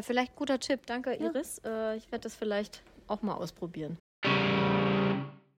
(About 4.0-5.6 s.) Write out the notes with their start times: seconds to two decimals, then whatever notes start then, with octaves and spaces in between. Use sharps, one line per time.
4.25 C#3 G3